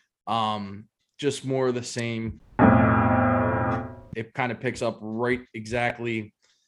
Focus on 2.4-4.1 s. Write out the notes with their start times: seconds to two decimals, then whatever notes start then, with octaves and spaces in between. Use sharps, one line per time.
2.59 B1 F2 A2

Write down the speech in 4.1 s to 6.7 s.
It kind of picks up right exactly